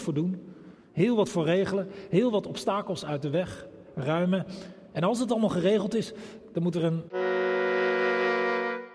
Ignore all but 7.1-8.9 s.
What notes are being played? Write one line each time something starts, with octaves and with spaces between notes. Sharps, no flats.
F#3 A#3 B4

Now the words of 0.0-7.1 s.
voor doen, heel wat voor regelen, heel wat obstakels uit de weg ruimen. En als het allemaal geregeld is, dan moet er een